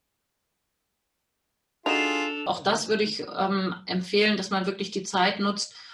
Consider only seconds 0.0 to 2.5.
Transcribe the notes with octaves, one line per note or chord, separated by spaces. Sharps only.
D4 D#4 F4 F#4 G#4 A4 E7 F7